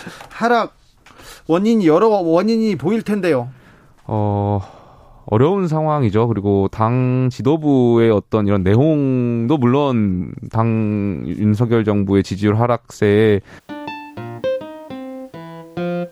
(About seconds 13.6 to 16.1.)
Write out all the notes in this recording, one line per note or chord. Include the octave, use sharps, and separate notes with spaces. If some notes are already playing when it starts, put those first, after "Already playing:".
D4
A5
A#2
C5
D#4
C4
E3
F3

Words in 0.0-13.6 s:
하락 원인이 여러 원인이 보일 텐데요. 어, 어려운 상황이죠. 그리고 당 지도부의 어떤 이런 내홍도 물론 당 윤석열 정부의 지지율 하락세에